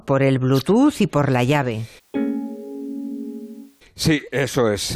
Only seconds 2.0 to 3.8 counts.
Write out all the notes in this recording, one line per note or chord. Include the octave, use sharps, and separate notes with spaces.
A3 A#3 C#4 G#4